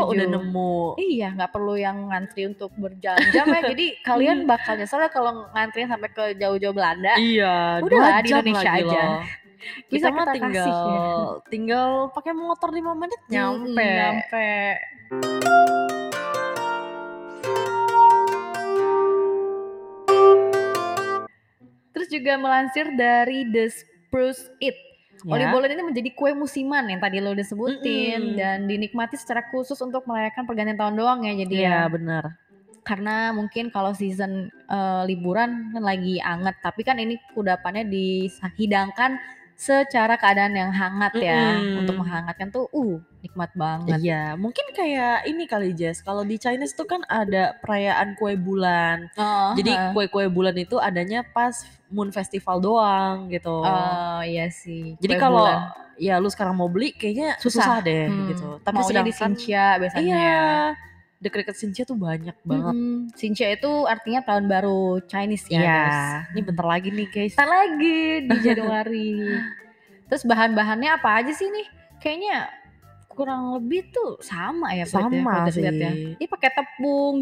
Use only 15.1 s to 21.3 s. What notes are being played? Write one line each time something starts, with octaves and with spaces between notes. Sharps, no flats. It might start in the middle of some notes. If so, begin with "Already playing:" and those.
Already playing: C3 F3 C4
D#5
D#5
F5
F5
D#5
F3 A3 D4 D5
C5
A#4
A#2 G3 A#3 C5
A4
A#4
A#4
G4
G4
F4
G4
A#2 A3 D#4
A2 A3 C4 G4
G4
F4
G4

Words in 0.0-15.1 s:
Setuju. udah nemu. Iya, nggak perlu yang ngantri untuk berjam-jam ya. Jadi kalian bakal nyesel ya kalau ngantri sampai ke jauh-jauh Belanda. Iya, Udah lah, di Indonesia lagi aja. loh. Bisa Kita mah tinggal kasih ya. tinggal pakai motor 5 menit nyampe. Mm, nyampe.